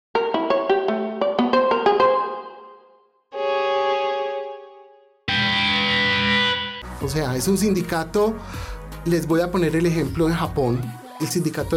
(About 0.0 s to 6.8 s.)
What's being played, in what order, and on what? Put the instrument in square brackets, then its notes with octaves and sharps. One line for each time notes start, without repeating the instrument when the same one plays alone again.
[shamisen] A#4
E4
C#5
G4
A3
D5
B3
C5
A#4
G#4
C5
[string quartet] G4 G#4 C#5
[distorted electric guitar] B4 G5